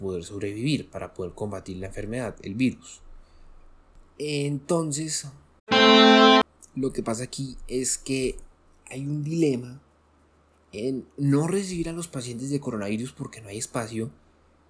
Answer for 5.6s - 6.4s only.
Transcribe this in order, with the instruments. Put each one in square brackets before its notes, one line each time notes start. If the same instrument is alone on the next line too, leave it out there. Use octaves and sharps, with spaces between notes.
[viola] A3 [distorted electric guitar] C4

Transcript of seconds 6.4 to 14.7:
lo que pasa aquí es que hay un dilema en no recibir a los pacientes de coronavirus porque no hay espacio